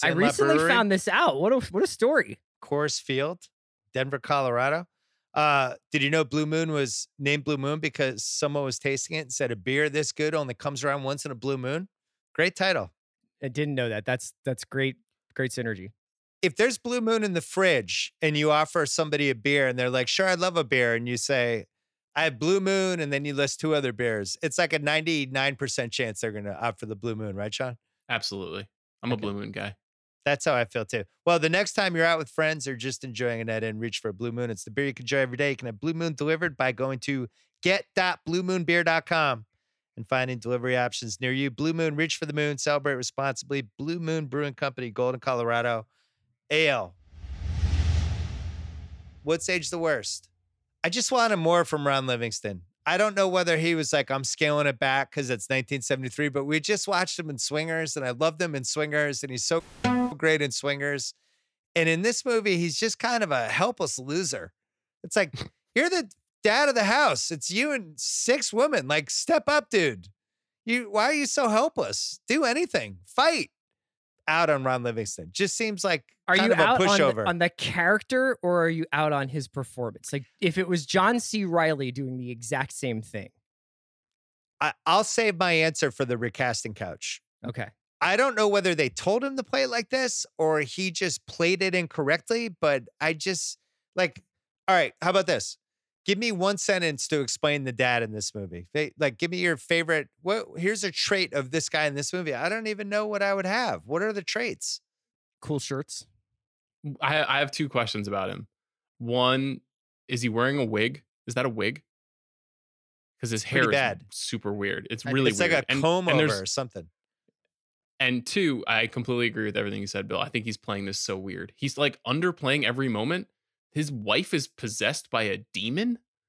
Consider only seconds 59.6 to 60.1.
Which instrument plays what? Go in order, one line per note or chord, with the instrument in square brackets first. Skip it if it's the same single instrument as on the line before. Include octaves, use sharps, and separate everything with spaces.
[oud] B3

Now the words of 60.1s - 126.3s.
great in Swingers. And in this movie, he's just kind of a helpless loser. It's like, you're the dad of the house. It's you and six women. Like, step up, dude. You why are you so helpless? Do anything. Fight. Out on Ron Livingston. Just seems like Are kind you of out on the, on the character or are you out on his performance? Like if it was John C. Reilly doing the exact same thing. I, I'll save my answer for the recasting couch. Okay. I don't know whether they told him to play it like this or he just played it incorrectly, but I just like, all right, how about this? Give me one sentence to explain the dad in this movie. Like, give me your favorite. What? Here's a trait of this guy in this movie. I don't even know what I would have. What are the traits? Cool shirts. I, I have two questions about him. One, is he wearing a wig? Is that a wig? Because his hair Pretty is bad. super weird. It's really it's weird. like a And- comb and over or something. And two, I completely agree with everything you said, Bill. I think he's playing this so weird. He's like underplaying every moment. His wife is possessed by a demon.